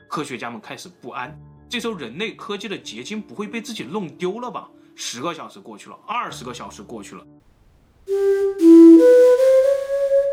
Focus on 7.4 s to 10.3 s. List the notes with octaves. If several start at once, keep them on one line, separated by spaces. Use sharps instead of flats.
G4
E4
B4
C5
C#5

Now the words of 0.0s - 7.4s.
科学家们开始不安。这时候人类科技的结晶不会被自己弄丢了吧？十个小时过去了，二十个小时过去了。